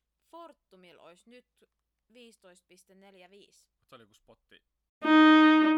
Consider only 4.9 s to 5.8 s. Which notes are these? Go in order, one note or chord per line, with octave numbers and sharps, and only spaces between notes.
D#4